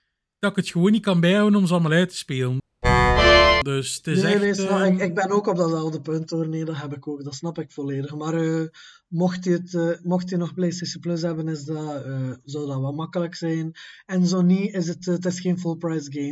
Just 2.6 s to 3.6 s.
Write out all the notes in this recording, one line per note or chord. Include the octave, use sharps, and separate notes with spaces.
D1 B1 B2
A3 F4 D5 C6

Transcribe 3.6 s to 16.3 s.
Dus het is Nee, echt... nee, snap- ehm, ik, ik ben ook op datzelfde punt hoor. Nee, dat heb ik ook. Dat snap ik volledig. Maar eh, mocht, je het, eh, mocht je nog PlayStation Plus hebben, is dat, eh, zou dat wel makkelijk zijn. En zo niet, is het, het is geen full price game.